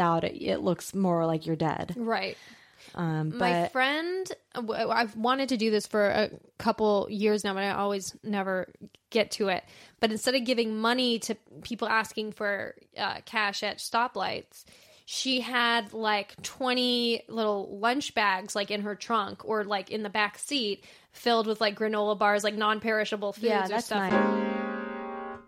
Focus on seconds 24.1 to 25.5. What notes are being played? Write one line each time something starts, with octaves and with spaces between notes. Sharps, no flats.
G#3 A#3 C4 C#4 G4 C#5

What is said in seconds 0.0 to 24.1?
out, it, it looks more like you're dead. Right. Um, My friend, I've wanted to do this for a couple years now, but I always never get to it. But instead of giving money to people asking for uh, cash at stoplights, she had like 20 little lunch bags like in her trunk or like in the back seat filled with like granola bars like non-perishable foods Yeah, or stuff nice.